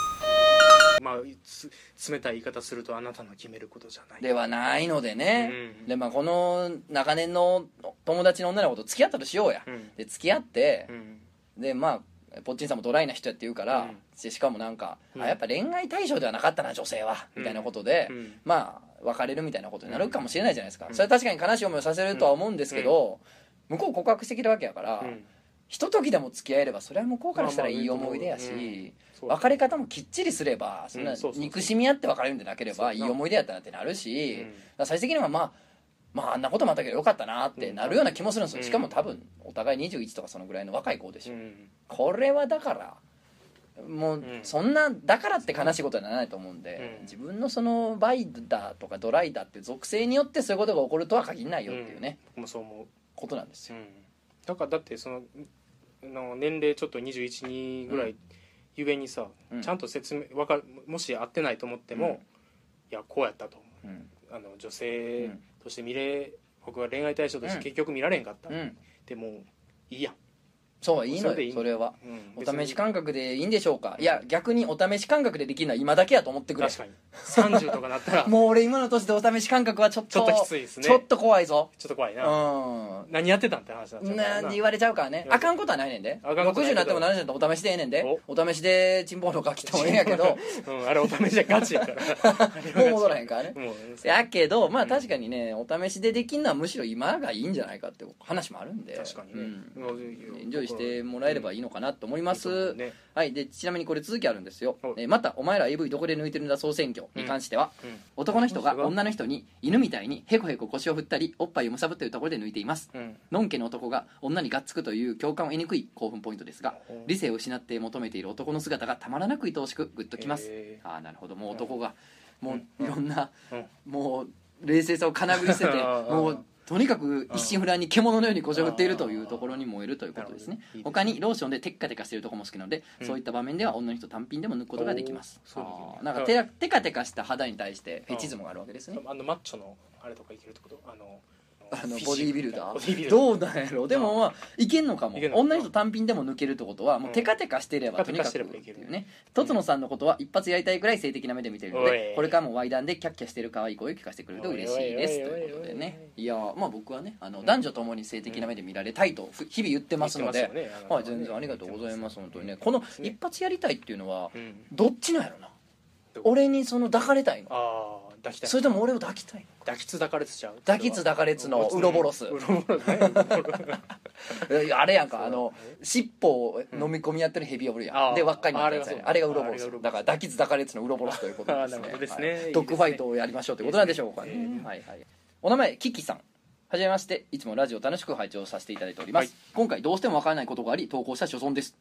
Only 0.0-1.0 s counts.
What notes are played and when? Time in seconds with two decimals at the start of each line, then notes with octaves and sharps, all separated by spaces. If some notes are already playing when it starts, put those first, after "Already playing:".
Already playing: D#6
0.25 D#5
0.60 F6
0.70 D#6
0.80 F6